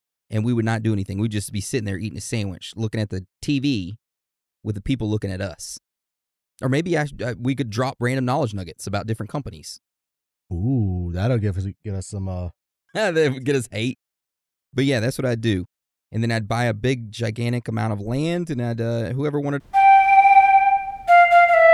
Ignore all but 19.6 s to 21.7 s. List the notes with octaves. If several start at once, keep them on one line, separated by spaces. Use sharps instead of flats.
G5
F5
F5
F5
E5